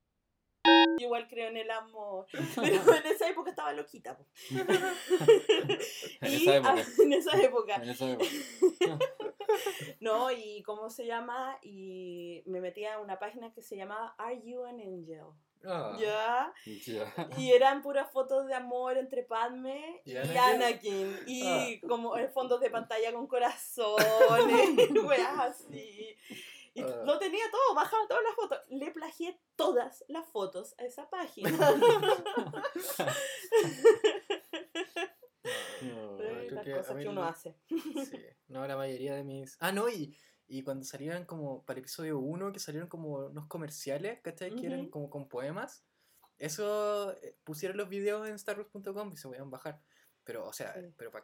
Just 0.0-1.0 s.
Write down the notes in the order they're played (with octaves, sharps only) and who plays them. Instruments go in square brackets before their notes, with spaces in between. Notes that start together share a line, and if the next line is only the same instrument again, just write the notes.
[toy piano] E4 C#5 [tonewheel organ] G#5 A#5